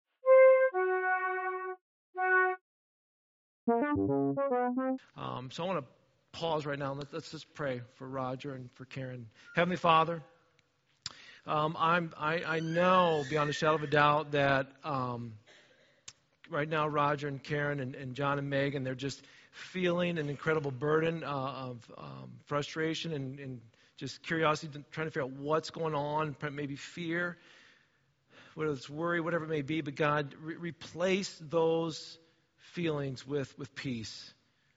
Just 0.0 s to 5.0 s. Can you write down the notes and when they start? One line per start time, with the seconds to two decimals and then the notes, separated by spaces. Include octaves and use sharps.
0.24 C5
0.72 F#4
2.15 F#4
3.67 A#3
3.82 D4
3.95 G2
4.08 C#3
4.37 C#4
4.50 B3
4.77 C4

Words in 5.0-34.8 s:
Um, so I want to pause right now. Let, us just pray for Roger and for Karen. Heavenly Father, um, I'm, I, I, know beyond a shadow of a doubt that um, right now Roger and Karen and, and, John and Megan, they're just feeling an incredible burden uh, of um, frustration and, and just curiosity, trying to figure out what's going on, maybe fear whether it's worry, whatever it may be, but God, re- replace those feelings with, with peace.